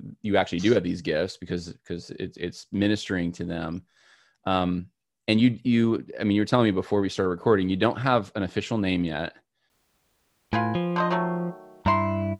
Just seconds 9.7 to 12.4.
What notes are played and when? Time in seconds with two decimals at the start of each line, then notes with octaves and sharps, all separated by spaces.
10.53 A2 F4 B4 G#5
10.75 F3
10.96 D3 C5 D#5
11.10 D#3 F#3 A3
11.86 G2 E4 A#5 C6